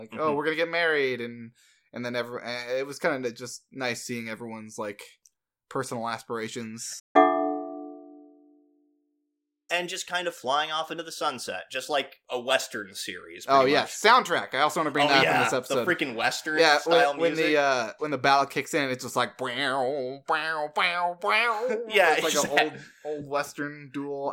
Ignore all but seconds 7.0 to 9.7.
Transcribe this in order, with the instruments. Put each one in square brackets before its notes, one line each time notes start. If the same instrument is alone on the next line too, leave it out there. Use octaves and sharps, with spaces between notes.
[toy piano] D4 F4 A4 E5 F#5 D6